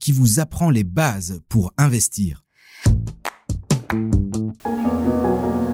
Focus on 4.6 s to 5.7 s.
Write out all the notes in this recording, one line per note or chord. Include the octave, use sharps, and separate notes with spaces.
A#3 G#5
E2
B2
F#3 G#5
A#3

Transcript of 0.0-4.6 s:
qui vous apprend les bases pour investir.